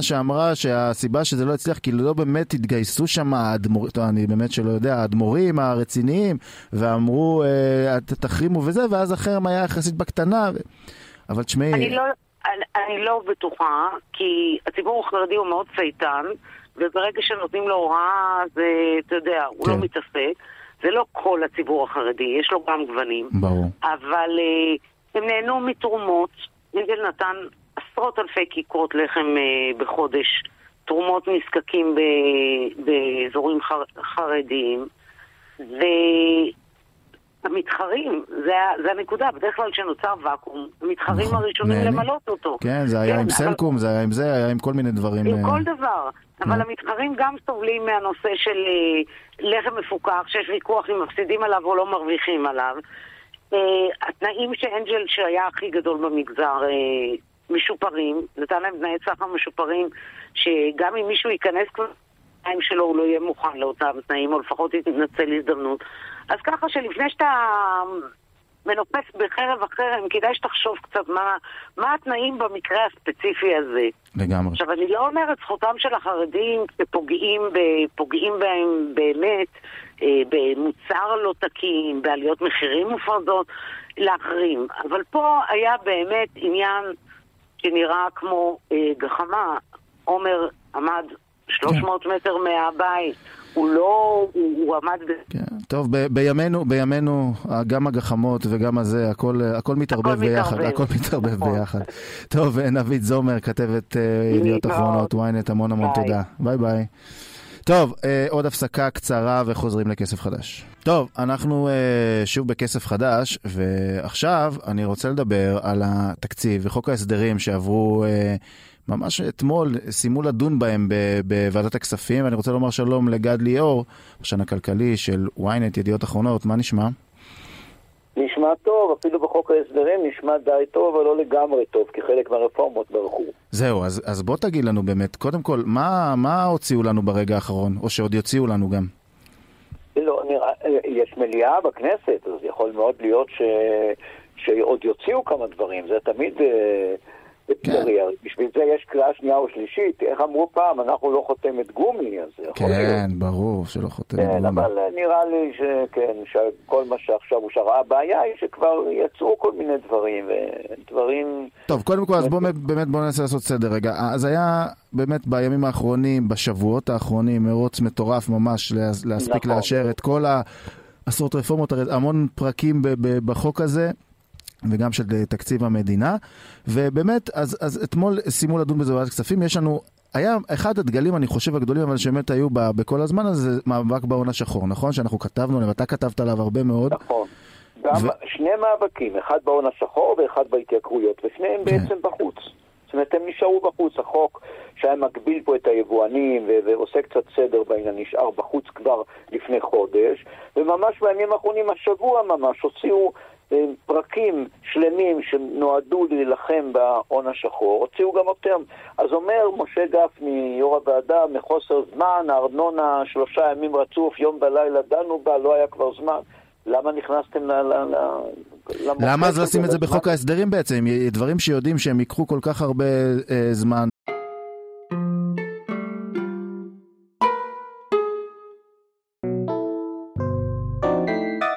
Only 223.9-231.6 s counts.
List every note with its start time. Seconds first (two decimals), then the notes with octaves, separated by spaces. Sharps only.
224.08 G#4 F5
224.91 F3
225.38 A4
225.69 G3 A3
226.15 G3 F4
227.21 A#4 B4 B5
227.92 G#4
229.23 B2 F#3
229.48 E4 A4
230.16 G1 B2 C5
230.83 F3 C4 D4 D#4 F#4 D5
231.07 A3 D#4 E4 G5 B6 C7
231.41 D#5 E5 F#5 D6 D#6 A6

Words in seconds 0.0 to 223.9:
שאמרה שהסיבה שזה לא הצליח, כי לא באמת התגייסו שם האדמו"רים, אני באמת שלא יודע, האדמו"רים הרציניים, ואמרו, אה, תחרימו וזה, ואז החרם היה יחסית בקטנה, אבל תשמעי... אני לא... אני, אני לא בטוחה, כי הציבור החרדי הוא מאוד צייתן, וברגע שנותנים לו הוראה, זה, אתה יודע, הוא כן. לא מתעסק. זה לא כל הציבור החרדי, יש לו גם גוונים. ברור. אבל אה, הם נהנו מתרומות. ליגל נתן עשרות אלפי כיכרות לחם אה, בחודש, תרומות נזקקים ב- באזורים חר, חרדיים, והמתחרים, זה, זה הנקודה, בדרך כלל כשנוצר ואקום, המתחרים נכון, הראשונים נהנים. למלות אותו. כן, זה היה עם אבל- סלקום, זה היה עם זה, היה עם כל מיני דברים. עם אה, כל דבר. אבל המתחרים גם סובלים מהנושא של אה, לחם מפוקח, שיש ויכוח אם מפסידים עליו או לא מרוויחים עליו. אה, התנאים שאנג'ל, שהיה הכי גדול במגזר, משופרים, נתן להם תנאי סחר משופרים, שגם אם מישהו ייכנס כבר לתנאים שלו, הוא לא יהיה מוכן לאותם תנאים, או לפחות יתנצל הזדמנות. אז ככה שלפני שאתה מנופף בחרב החרם, כדאי שתחשוב קצת מה, מה התנאים במקרה הספציפי הזה. לגמרי. עכשיו, אני לא אומרת זכותם של החרדים שפוגעים, ב- פוגעים בהם באמת אה, במוצר לא תקין, בעליות מחירים מופרדות, להחרים. אבל פה היה באמת עניין שנראה כמו אה, גחמה. עומר עמד 300 מטר מהבית, הוא לא, הוא, הוא עמד... ב... כן, טוב, ב- בימינו, בימינו, גם הגחמות וגם הזה, הכל, הכל מתערבב הכל ביחד, מתערבב. הכל מתערבב נכון. ביחד. טוב, אה, נבית זומר, כתבת אה, ידיעות. אחרונות, ynet, המון המון ביי. תודה. ביי ביי. טוב, אה, עוד הפסקה קצרה וחוזרים לכסף חדש. טוב, אנחנו אה, שוב בכסף חדש, ועכשיו אני רוצה לדבר על התקציב וחוק ההסדרים שעברו אה, ממש אתמול, סיימו לדון בהם בוועדת הכספים, ואני רוצה לומר שלום לגד ליאור, פרשן הכלכלי של ynet, ידיעות אחרונות, מה נשמע? נשמע טוב, אפילו בחוק ההסדרים נשמע די טוב, אבל לא לגמרי טוב, כי חלק מהרפורמות ברחו. זהו, אז, אז בוא תגיד לנו באמת, קודם כל, מה, מה הוציאו לנו ברגע האחרון, או שעוד יוציאו לנו גם? לא, נראה, יש מליאה בכנסת, אז יכול מאוד להיות ש... שעוד יוציאו כמה דברים, זה תמיד אה, אפשרי. בשביל זה יש קריאה שנייה או שלישית, איך אמרו פעם, אנחנו לא חותמת גומי, אז זה יכול להיות. כן, ברור שלא חותם. כן, גומי. אבל אה, נראה לי שכן, שכל מה שעכשיו אושר, הבעיה היא שכבר יצאו כל מיני דברים, ודברים... טוב, קודם כל, אז בואו באמת בואו ננסה לעשות סדר רגע. אז היה באמת בימים האחרונים, בשבועות האחרונים, מרוץ מטורף ממש להס- להספיק נכון. לאשר את כל העשרות רפורמות, המון פרקים בחוק הזה. וגם של אה, תקציב המדינה, ובאמת, אז, אז אתמול סיימו לדון בזה בוועדת כספים, יש לנו, היה אחד הדגלים, אני חושב, הגדולים, אבל שבאמת היו ב, בכל הזמן הזה, זה מאבק בהון השחור, נכון? שאנחנו כתבנו עליו, אתה כתבת עליו הרבה מאוד. נכון. גם ו- שני מאבקים, אחד בהון השחור ואחד בהתייקרויות, ושניהם כן. בעצם בחוץ. זאת אומרת, הם נשארו בחוץ. החוק שהיה מגביל פה את היבואנים ועושה קצת סדר בעניין, נשאר בחוץ כבר לפני חודש, וממש בימים האחרונים, השבוע ממש, הוציאו אה, פרקים שלמים שנועדו להילחם בהון השחור, הוציאו גם יותר. אז אומר משה גפני, יו"ר הוועדה, מחוסר זמן, הארנונה שלושה ימים רצוף, יום ולילה דנו בה, לא היה כבר זמן. למה נכנסתם ל... ל, ל למה אז לשים את זה? בחוק ההסדרים בעצם? דברים שיודעים שהם ייקחו כל כך הרבה אה, זמן